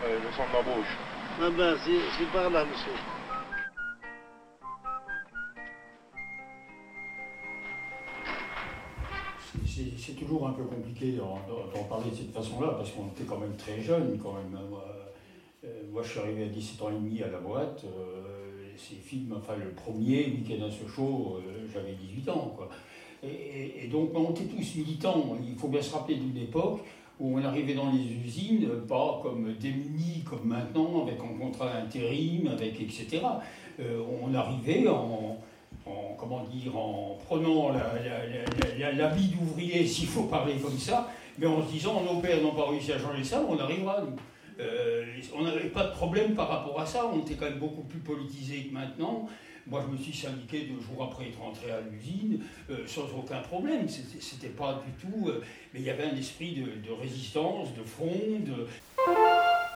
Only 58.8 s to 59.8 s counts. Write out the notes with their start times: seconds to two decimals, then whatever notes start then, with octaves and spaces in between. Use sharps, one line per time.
58.98 C5
59.07 F4
59.16 A4
59.25 F5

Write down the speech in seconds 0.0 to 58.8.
Euh, Le centre d'embauche. Ah ben, c'est par là, monsieur. c'est toujours un peu compliqué d'en parler de cette façon-là, parce qu'on était quand même très jeunes, quand même. Euh, moi, je suis arrivé à 17 ans et demi à la boîte. Euh, ces films, enfin, le premier, Week-end à Sochaux, euh, j'avais 18 ans, quoi. Et, donc, on était tous militants. Il faut bien se rappeler d'une époque où on arrivait dans les usines, pas comme démunis comme maintenant, avec un contrat intérim, avec etc. on arrivait en en, comment dire, en prenant vie d'ouvrier, s'il faut parler comme ça, mais en se disant nos pères n'ont pas réussi à changer ça, on arrivera. Euh, on n'avait pas de problème par rapport à ça, on était quand même beaucoup plus politisé que maintenant. Moi, je me suis syndiqué deux jours après être rentré à l'usine, euh, sans aucun problème. C'était pas du tout. Euh, mais il y avait un esprit de, résistance, de fronde.